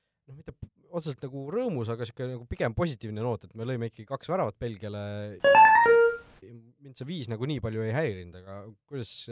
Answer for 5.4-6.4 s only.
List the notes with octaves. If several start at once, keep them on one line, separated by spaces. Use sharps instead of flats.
C#5
A5
A5
A#5
A#4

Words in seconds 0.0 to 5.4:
noh, mitte otseselt nagu rõõmus, aga niisugune nagu pigem positiivne noot, et me lõime ikkagi kaks väravat Belgiale,